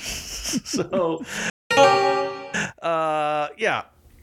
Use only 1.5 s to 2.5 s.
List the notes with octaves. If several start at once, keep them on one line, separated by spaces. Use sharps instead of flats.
A#4
C#4
G4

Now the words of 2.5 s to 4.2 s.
uh, yeah.